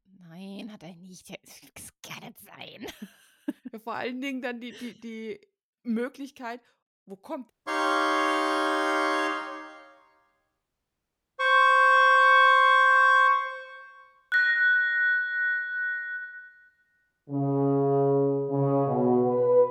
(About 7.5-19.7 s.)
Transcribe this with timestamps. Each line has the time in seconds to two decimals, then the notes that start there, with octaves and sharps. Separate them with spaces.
7.67 D#4 G4 C#5 F5 C6 C#6
11.39 C5 C#6
14.32 F#6 A#6
17.30 C#3
18.49 C#3
18.87 B2
19.26 B4